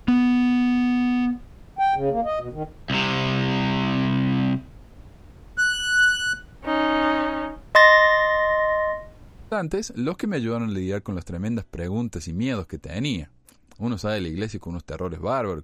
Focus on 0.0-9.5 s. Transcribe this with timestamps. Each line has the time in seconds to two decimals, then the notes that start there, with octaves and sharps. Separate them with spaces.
0.08 B3
1.79 G5
1.94 C#3
2.10 A#3
2.25 D#5
2.40 B2
2.53 D#3
2.90 C2 C3
5.58 F#6
6.65 C#4 D#4
7.75 D#5 C6 A6 A#6